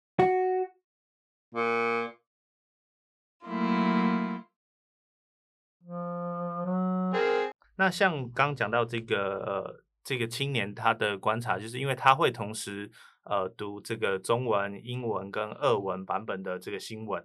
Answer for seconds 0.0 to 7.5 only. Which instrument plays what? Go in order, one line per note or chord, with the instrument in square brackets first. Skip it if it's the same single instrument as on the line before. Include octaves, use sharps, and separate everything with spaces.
[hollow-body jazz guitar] F#4
[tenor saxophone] A#2
[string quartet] F#3 A3 A#3 E4 F4
[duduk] F3
F#3
[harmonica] C4 G#4 [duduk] A#4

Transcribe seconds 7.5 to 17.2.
那像刚讲到这个呃这个青年他的观察，就是因为他会同时呃读这个中文、英文跟俄文版本的这个新闻。